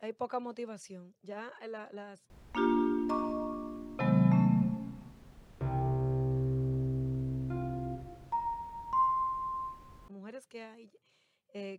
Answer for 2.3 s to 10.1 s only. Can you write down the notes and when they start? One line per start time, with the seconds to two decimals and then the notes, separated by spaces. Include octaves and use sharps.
2.55 A#3 D4 F4 G4
3.09 D#5 A#5 C#6 D6
3.99 C3 D#3 F#3 G#3 B3
4.32 A3 C#4
5.60 C2
7.50 F4
8.32 A#5
8.93 C6